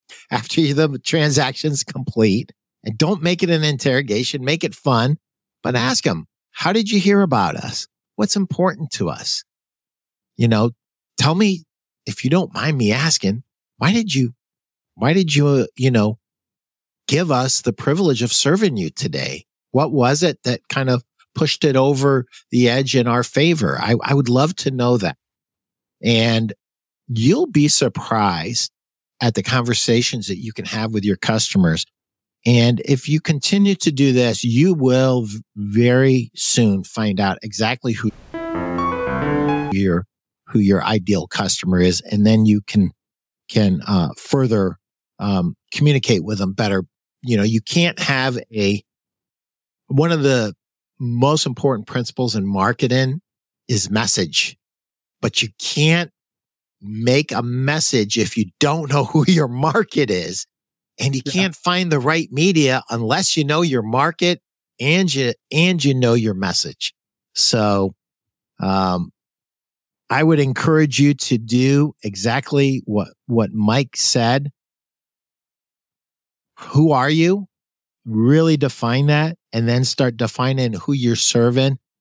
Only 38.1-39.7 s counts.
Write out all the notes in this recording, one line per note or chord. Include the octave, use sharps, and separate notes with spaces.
E4
F2
C#6
B4
C2
D3
G#5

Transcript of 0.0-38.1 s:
after the transaction's complete and don't make it an interrogation, make it fun, but ask them, how did you hear about us? What's important to us? You know, tell me if you don't mind me asking, why did you, why did you, uh, you know, give us the privilege of serving you today? What was it that kind of pushed it over the edge in our favor? I, I would love to know that. And you'll be surprised at the conversations that you can have with your customers. And if you continue to do this, you will very soon find out exactly who